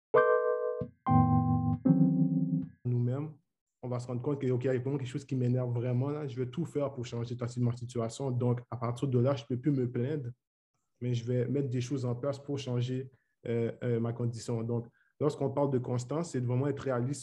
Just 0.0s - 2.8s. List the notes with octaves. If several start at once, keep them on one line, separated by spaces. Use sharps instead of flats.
A4 B4 D#5 C6 D6 G6
F2 A2 D#3 B3 G5 C6
D#3 E3 F#3 C4 C#4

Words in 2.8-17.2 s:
nous-mêmes, on va se rendre compte qu'il y a quelque chose qui m'énerve vraiment. Là. Je vais tout faire pour changer ma situation. Donc, à partir de là, je ne peux plus me plaindre, mais je vais mettre des choses en place pour changer euh, euh, ma condition. Donc, lorsqu'on parle de constance, c'est vraiment être réaliste